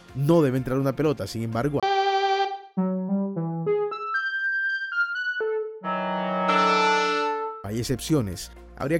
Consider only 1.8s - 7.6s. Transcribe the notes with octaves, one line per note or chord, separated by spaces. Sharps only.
G4
F#3
G3
E3
G#4
E6
G6
G6
F6
F#6
A4
D#3 E3 F#3
D4 A4 E6